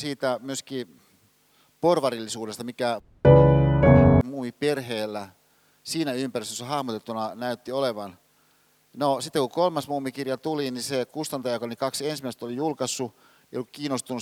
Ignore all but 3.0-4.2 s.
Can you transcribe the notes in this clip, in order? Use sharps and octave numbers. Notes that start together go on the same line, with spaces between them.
C#2 C#3 E3 B4 D5
F#1 E2 C#3 C#5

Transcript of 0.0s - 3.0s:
siitä myöskin porvarillisuudesta, mikä